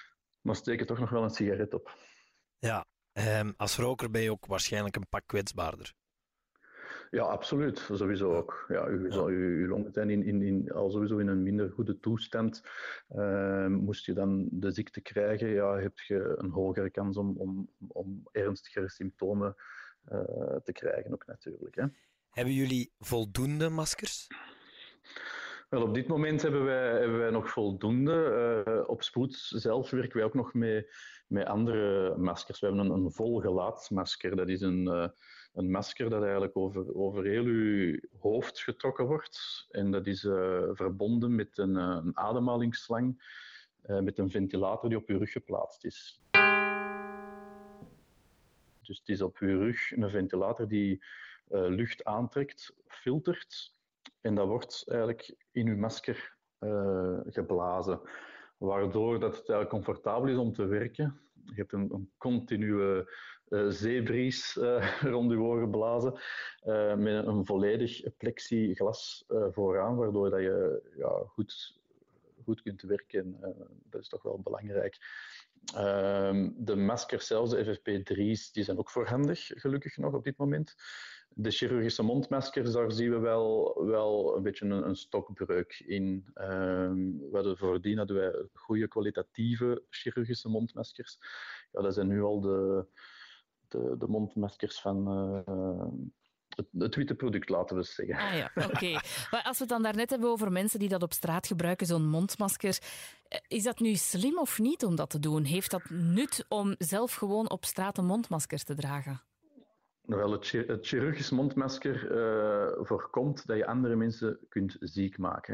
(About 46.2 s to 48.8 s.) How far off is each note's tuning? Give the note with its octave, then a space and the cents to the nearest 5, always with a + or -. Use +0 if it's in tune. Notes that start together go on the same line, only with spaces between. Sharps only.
G#3 +0 G4 +10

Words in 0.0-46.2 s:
maar steken toch nog wel een sigaret op. Ja, ehm, als roker ben je ook waarschijnlijk een pak kwetsbaarder. Ja, absoluut. Sowieso ook. Ja, u, zal- uw, uw longen zijn in, in, in, al sowieso in een minder goede toestand. Ehm, moest je dan de ziekte krijgen, ja, heb je een hogere kans om, om, om ernstigere symptomen eh, te krijgen ook natuurlijk. Hè. Hebben jullie voldoende maskers? Wel, op dit moment hebben wij, hebben wij nog voldoende. Eh, op spoed zelf werken wij ook nog met, met andere maskers. We hebben een, een vol gelaatsmasker. Dat is een, eh, een masker dat eigenlijk over, over heel uw hoofd getrokken wordt. En dat is eh, verbonden met een, eh, een ademhalingsslang. met een ventilator die op je rug geplaatst is.